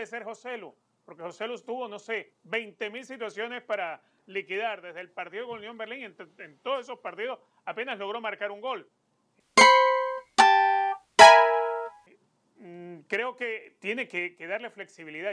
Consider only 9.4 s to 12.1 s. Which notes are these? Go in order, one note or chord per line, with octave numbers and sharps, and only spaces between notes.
C5 B5 C7 C#7
G4 A5
A#4 E5 G#5 B5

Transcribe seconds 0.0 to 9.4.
ser Joselu, porque Joselu tuvo, no sé, 20 mil situaciones para liquidar desde el partido con Unión Berlín, en, en todos esos partidos apenas logró marcar un gol.